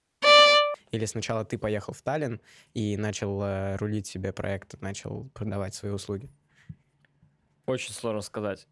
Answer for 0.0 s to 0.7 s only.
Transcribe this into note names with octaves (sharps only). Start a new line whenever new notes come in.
D5